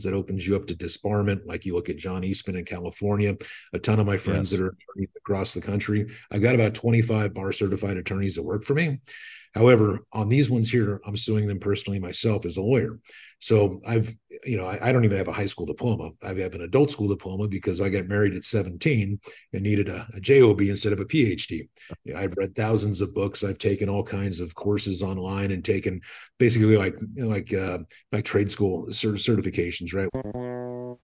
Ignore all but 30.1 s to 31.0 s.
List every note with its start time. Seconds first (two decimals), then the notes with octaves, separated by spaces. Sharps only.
30.14 C3
30.24 G#2
30.34 B2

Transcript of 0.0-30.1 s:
That opens you up to disbarment. Like you look at John Eastman in California, a ton of my friends yes. that are attorneys across the country. I've got about 25 bar certified attorneys that work for me. However, on these ones here, I'm suing them personally myself as a lawyer. So I've, you know, I, I, don't even have a high school diploma. I have an adult school diploma because I got married at 17 and needed a, a JOB instead of a PhD. I've read thousands of books. I've taken all kinds of courses online and taken basically like like uh, trade school cert- certifications, right?